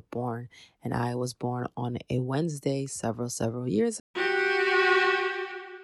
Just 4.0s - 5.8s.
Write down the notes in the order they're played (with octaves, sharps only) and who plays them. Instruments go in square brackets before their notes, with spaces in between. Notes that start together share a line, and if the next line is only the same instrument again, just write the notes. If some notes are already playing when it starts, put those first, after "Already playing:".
[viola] F#4 G4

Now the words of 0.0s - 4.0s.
born. And I was born on a Wednesday several, several years